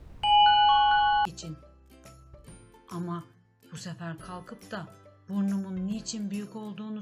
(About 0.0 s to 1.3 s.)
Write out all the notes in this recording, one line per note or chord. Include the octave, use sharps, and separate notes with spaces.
G#5 F#7
F#6
C#6
F#6